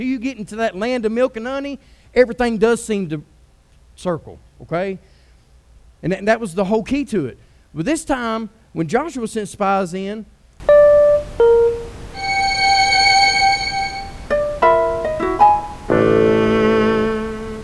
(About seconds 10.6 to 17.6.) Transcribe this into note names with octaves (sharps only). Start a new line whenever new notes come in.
D5
A#4
G5 C#7
D5
F4 A#4 E5 B5
D#5
E4 F#4
D#5 G#5 B5
A1 D3 A3 D4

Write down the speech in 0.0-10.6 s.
you get into that land of milk and honey, everything does seem to circle, okay? And that, that was the whole key to it. But this time, when Joshua sent spies in,